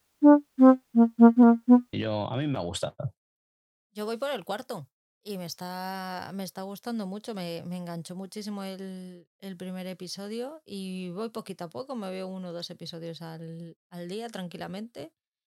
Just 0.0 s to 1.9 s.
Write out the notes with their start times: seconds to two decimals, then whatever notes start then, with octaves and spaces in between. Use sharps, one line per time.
0.22 D4
0.59 C4
0.95 A#3
1.19 A#3
1.37 B3
1.43 A#3
1.68 B3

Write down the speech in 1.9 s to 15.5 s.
¿eh? Yo, a mí me ha gustado. Yo voy por el cuarto y me está, me está gustando mucho, me, me enganchó muchísimo el, el primer episodio y voy poquito a poco, me veo uno o dos episodios al, al día tranquilamente.